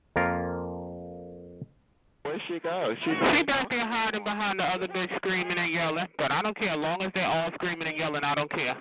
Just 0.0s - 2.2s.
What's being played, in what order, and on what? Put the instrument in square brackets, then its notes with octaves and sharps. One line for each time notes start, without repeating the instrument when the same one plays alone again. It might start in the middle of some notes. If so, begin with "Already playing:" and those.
[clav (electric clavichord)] F2 A#3 F4 A#4